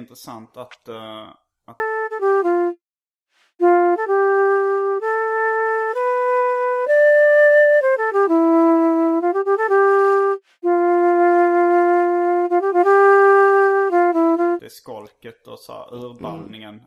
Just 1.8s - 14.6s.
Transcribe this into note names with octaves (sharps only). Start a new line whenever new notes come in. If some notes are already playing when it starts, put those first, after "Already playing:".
Already playing: A4
A4
G4
F4
F4
A4
G4
A4
B4
D5
C5
A4
G4
E4
F4
G4
G4
A4
G4
F4
F4
G4
F4
G4
F4
E4
F4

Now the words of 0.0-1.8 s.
intressant att, eh, att